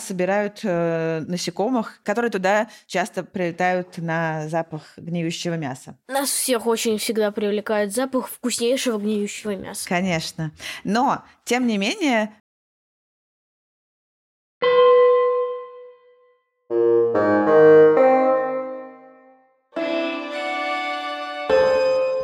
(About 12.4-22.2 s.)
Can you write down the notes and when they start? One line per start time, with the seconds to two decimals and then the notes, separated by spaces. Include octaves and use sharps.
14.62 B4 C6
16.70 A#2
17.14 G#2
17.46 D#3
17.97 C4
19.76 C4 D4 E4 D5
20.29 D4 F#5
21.50 A4 C5 D#6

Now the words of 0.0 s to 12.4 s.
собирают э, насекомых, которые туда часто прилетают на запах гниющего мяса. Нас всех очень всегда привлекает запах вкуснейшего гниющего мяса. Конечно. Но, тем не менее,